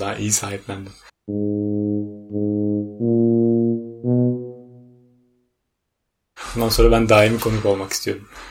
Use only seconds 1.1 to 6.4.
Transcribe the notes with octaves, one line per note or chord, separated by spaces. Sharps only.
G#2
G#2
A#2
B2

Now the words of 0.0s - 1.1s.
Ha, iyi sahiplendim.